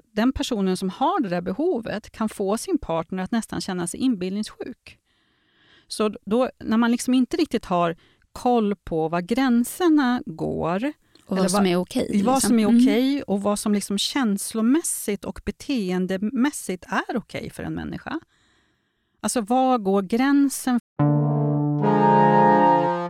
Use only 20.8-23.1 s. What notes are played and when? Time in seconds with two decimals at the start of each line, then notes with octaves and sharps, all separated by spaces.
20.99 C#2 D3 A3 A#3
21.82 F3 G#3 G#5 A#5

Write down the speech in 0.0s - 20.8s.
den personen som har det där behovet kan få sin partner att nästan känna sig inbillningssjuk. Så då, när man liksom inte riktigt har koll på var gränserna går, Och Eller vad som vad- är okej. vad liksom. som är Mm. okej och vad som liksom känslomässigt och beteendemässigt är okej för en människa. Alltså var går gränsen